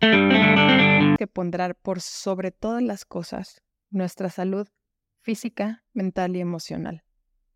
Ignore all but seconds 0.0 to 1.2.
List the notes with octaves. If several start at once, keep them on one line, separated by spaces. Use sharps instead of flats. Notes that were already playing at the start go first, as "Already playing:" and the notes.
A3
G2 G3
C4
A3
D3
D3 D4
G2 C4
D3 D4
D3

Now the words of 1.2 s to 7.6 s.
que ponderar por sobre todas las cosas nuestra salud física, mental y emocional.